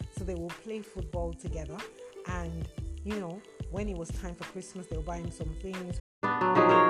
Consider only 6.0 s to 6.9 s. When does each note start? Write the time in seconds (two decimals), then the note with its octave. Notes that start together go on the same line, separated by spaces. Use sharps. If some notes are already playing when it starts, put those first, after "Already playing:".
6.23 B3 D4
6.41 F#3
6.55 F3 F#3 D#4 G#4
6.69 A#4 C5 C#5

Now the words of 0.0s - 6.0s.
So, they will play football together. And, you know, when it was time for Christmas, they'll buy him some things.